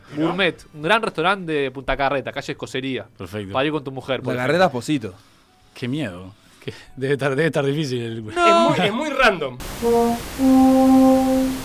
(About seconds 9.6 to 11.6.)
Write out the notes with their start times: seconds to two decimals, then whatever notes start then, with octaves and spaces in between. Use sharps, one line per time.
9.82 A#3
10.40 C4